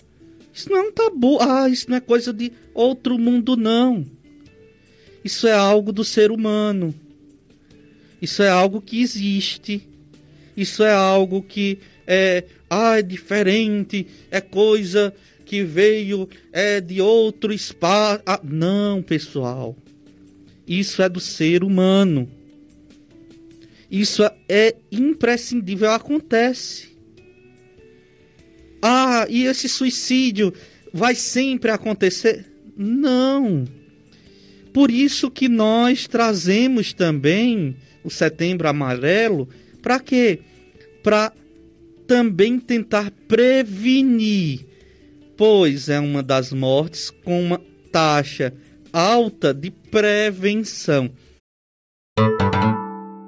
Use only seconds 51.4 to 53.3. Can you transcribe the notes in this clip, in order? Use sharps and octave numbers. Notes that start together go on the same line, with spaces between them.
A2
G2
G2
A2